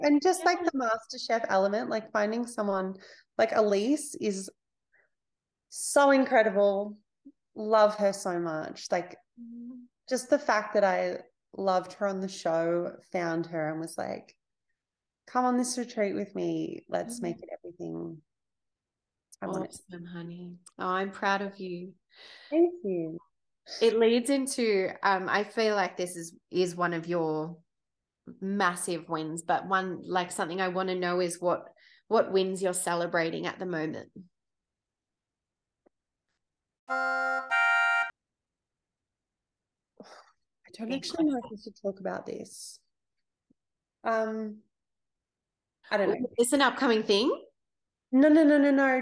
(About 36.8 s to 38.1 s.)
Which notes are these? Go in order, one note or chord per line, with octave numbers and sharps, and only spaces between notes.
C4 F5
F5 G5 A#5